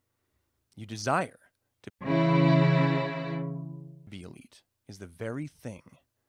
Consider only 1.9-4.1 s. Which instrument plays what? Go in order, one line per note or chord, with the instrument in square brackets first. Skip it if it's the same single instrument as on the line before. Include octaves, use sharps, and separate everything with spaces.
[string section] C#3 E3 E4